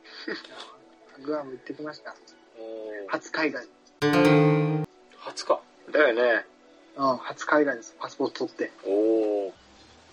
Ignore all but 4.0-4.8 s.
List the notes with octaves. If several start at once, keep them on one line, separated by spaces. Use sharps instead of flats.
D3
F3
D#3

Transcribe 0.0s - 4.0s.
グアム行ってきました。初海外。